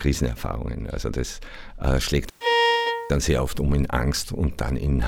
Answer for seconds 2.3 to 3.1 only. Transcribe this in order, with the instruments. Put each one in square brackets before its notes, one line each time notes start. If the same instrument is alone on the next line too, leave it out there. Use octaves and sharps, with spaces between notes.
[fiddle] A#4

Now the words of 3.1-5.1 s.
dann sehr oft um in Angst und dann in